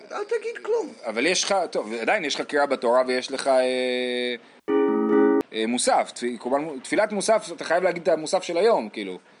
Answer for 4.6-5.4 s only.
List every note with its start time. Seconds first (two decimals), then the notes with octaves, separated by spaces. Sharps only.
4.68 C#4 E4 G#4
4.88 A3
5.09 C#4 E4 G#4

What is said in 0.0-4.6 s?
אל תגיד כלום. אבל יש לך, טוב, עדיין יש לך קריאה בתורה ויש לך אה,